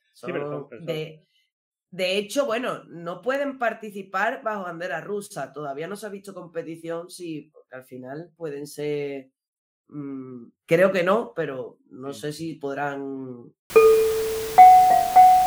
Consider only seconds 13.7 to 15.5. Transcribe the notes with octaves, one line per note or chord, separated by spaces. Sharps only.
A4
F#5
F5
F#5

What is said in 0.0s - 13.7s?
sí, pero de, de hecho, bueno, no pueden participar bajo bandera rusa. Todavía no se ha visto competición, sí, porque al final pueden ser. Mm, creo que no, pero no sé si podrán